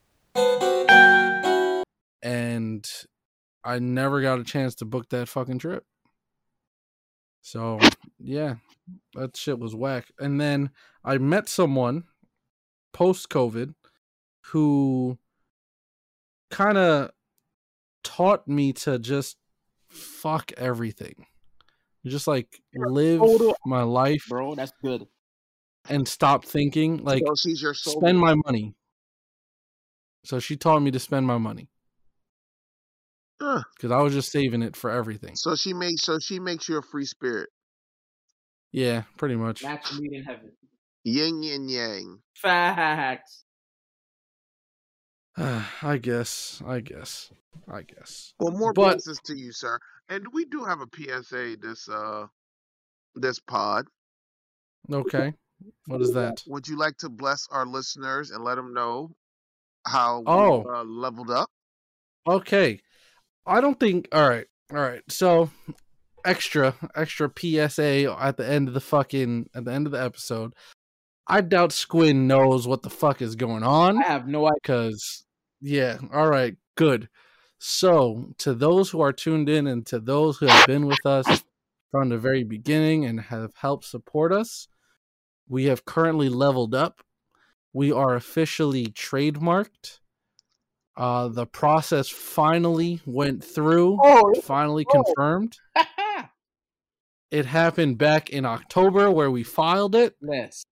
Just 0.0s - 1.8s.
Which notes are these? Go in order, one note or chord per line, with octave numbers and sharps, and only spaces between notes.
B3 C5 A5
C4 F#4 G4
F#3 A#3 A#4 G5
C#4 E4 F#4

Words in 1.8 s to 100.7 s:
and I never got a chance to book that fucking trip. So yeah, that shit was whack. And then I met someone post COVID who kind of taught me to just fuck everything. Just like live my life Bro, that's good. and stop thinking. Like so she's your soul. spend my money. So she taught me to spend my money Huh. because I was just saving it for everything. So she makes so she makes you a free spirit. Yeah, pretty much. Match made in heaven. Yin yin yang. Facts. I guess. I guess. I guess. Well, more But- blessings to you, sir. And we do have a PSA this uh this pod. Okay. What is that? Would you like to bless our listeners and let them know how we Oh. uh, leveled up? Okay. I don't think. All right. All right. So, extra, extra PSA at the end of the fucking at the end of the episode. I doubt Squin knows what the fuck is going on. I have no idea. because yeah all right good so to those who are tuned in and to those who have been with us from the very beginning and have helped support us we have currently leveled up we are officially trademarked uh the process finally went through Oh, finally oh. confirmed it happened back in october where we filed it yes.